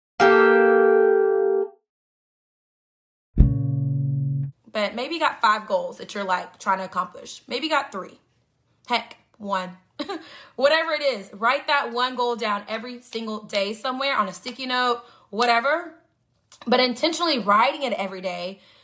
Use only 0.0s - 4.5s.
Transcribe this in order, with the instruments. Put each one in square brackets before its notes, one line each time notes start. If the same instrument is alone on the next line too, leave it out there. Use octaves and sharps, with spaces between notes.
[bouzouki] A#3 G4 A4
[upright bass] A#2 C#3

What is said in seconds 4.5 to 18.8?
but maybe you got five goals that you're like trying to accomplish. Maybe you got three. Heck, one. whatever it is, write that one goal down every single day somewhere on a sticky note, whatever. But intentionally writing it every day